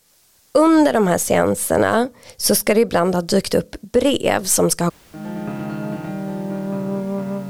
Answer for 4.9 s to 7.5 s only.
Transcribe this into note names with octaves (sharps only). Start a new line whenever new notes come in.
D#3 G#3
F3
D#3
C#3
D#3
D#3
F3
D#3
D#3 G3
F3
D#3
C#3
A#3
C#3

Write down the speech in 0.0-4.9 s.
under de här seanserna så ska det ibland ha dykt upp brev som ska ha